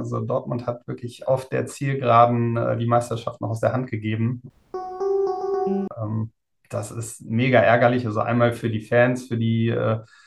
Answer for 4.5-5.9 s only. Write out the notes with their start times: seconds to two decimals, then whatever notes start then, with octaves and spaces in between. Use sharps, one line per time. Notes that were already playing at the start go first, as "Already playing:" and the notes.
4.74 F#4
5.00 G4
5.27 F#4
5.41 G4
5.54 F#4
5.66 G3